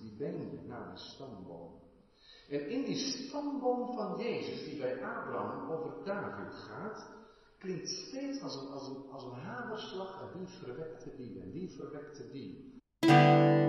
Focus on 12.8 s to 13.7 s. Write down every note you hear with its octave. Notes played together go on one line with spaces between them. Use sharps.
E4
D3 G3 B3 G4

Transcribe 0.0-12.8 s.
Wie ben je? Nou, een stamboom. En in die stamboom van Jezus, die bij Abraham over David gaat, klinkt steeds als een, als een, als een hamerslag en die verwekte die en die verwekte die.